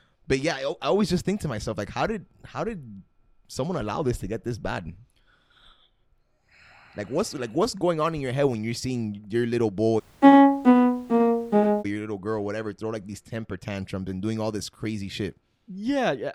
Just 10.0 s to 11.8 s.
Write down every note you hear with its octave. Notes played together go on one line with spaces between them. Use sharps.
C#4
B3
A#3
G#3